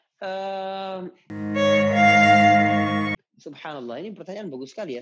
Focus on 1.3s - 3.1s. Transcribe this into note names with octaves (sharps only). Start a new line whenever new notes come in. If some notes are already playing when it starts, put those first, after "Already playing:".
Already playing: G#2 D#3
C#5
F5
C#6